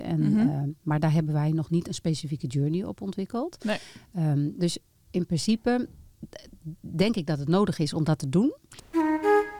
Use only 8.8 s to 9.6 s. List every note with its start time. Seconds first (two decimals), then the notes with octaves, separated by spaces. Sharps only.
8.94 E4
9.00 D#4
9.23 G#4